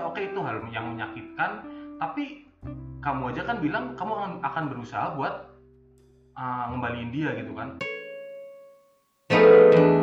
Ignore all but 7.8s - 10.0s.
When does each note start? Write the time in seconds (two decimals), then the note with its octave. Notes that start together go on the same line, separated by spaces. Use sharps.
7.81 C#5
9.30 F3 A3 B3 D#4 G#4 A#4
9.72 E2 D4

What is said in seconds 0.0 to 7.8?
Oke itu hal yang menyakitkan. Tapi kamu aja kan bilang kamu akan, berusaha buat uh, ngembaliin dia gitu kan.